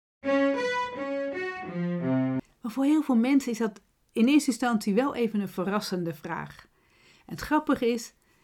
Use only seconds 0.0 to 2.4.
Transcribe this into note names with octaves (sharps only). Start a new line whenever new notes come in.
C#4
B4
C#4
F#4
F3
C3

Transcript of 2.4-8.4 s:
Maar voor heel veel mensen is dat in eerste instantie wel even een verrassende vraag. En het grappige is